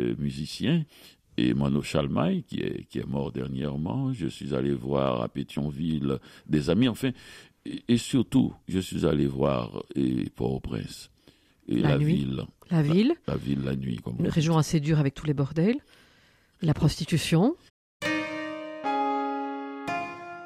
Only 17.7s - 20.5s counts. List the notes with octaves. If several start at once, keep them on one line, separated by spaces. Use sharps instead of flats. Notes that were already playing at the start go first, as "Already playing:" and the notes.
D#4 C5 D5
C#4 G#4 G#5
F4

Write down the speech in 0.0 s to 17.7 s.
musicien, et Mano Chalmaille, qui est, qui est mort dernièrement. Je suis allé voir à Pétionville des amis, enfin, et, surtout, je suis allé voir Port-au-Prince la, ville. La ville. La, ville la nuit. Comme Une région assez dure avec tous les bordels. La prostitution.